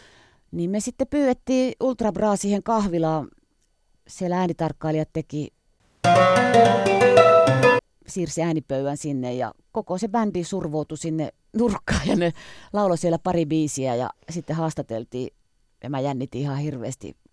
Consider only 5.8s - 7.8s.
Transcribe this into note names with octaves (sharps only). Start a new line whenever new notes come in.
F3
F#3
B3
A#3
G3
G4
B3
E5
C3
B3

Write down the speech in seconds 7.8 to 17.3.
siirsi äänipöydän sinne ja koko se bändi survoutui sinne nurkkaan ja ne lauloi siellä pari biisiä ja sitten haastateltiin. Ja mä jännitin ihan hirveästi